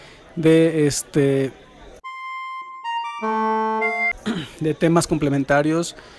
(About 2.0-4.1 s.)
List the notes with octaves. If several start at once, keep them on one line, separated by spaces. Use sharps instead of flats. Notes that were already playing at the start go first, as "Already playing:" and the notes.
C6
A#5
D6
A3
F5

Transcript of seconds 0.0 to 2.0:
de, este,